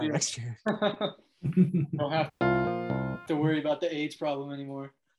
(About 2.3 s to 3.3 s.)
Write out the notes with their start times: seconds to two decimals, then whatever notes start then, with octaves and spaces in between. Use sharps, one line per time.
2.41 C2 F4
2.65 A#2 F3
2.90 C2